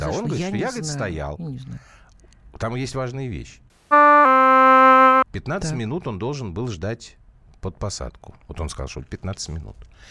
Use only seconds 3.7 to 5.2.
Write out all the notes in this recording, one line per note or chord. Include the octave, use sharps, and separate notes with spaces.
D4
C4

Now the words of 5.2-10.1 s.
15 так. минут он должен был ждать под посадку. Вот он сказал, что 15 минут.